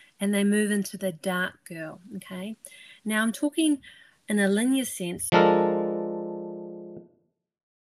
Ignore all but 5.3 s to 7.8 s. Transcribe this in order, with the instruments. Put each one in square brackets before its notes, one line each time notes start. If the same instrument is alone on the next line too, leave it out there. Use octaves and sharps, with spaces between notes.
[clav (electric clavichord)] F3 G#3 D4 A4 A#4